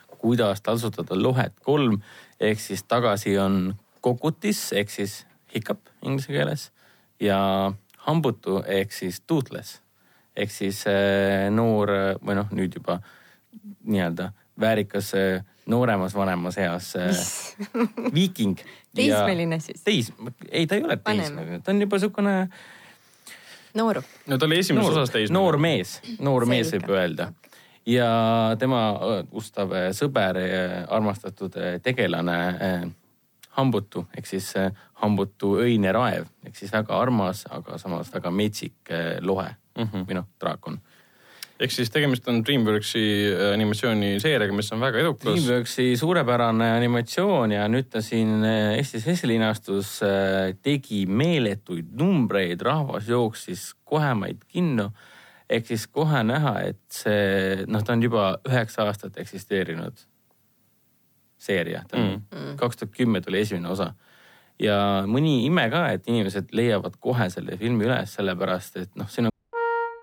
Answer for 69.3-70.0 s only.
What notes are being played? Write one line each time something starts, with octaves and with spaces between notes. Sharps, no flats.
A#4